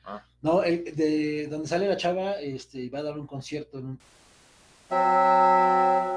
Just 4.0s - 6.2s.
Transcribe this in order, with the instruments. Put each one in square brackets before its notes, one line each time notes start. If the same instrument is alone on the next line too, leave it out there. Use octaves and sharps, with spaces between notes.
[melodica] F#3 C4 E5